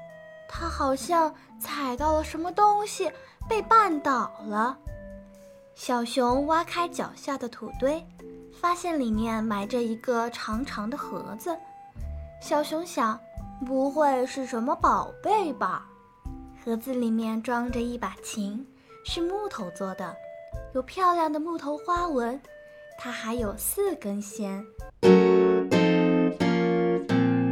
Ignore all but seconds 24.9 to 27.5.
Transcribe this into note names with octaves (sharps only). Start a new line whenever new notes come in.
F#3 A3 C#4 F#4 A#4
F3 C4 D#4 A4 C5
F3 A#3 C#4 F4 A#4
A#2 F3 C4